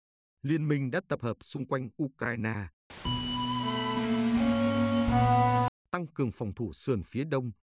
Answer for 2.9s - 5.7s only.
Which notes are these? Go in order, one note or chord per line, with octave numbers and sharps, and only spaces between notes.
B2 B5
A3
A#3
G#2 C#4
A#2 B3